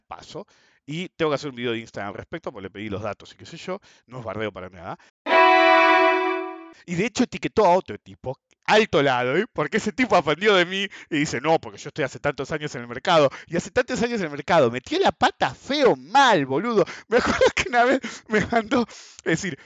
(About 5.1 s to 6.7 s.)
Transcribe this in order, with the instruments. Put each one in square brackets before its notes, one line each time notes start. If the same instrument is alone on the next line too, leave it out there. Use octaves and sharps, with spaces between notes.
[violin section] E4 F#4 D6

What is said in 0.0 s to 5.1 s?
PASO. Y tengo que hacer un video de Instagram al respecto, porque le pedí los datos y qué sé yo, no es bardeo para nada.